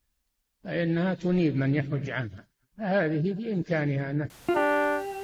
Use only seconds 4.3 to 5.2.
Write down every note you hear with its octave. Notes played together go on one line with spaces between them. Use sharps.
F4
D4 G4